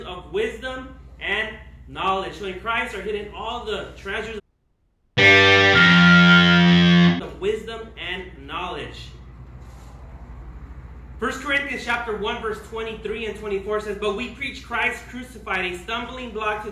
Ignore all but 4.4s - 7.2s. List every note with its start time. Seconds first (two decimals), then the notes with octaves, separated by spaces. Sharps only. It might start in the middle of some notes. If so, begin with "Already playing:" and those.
5.18 G2 G3
5.74 F2 F6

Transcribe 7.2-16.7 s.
of wisdom and knowledge. 1 Corinthians chapter 1 verse 23 and 24 says, But we preach Christ crucified, a stumbling block to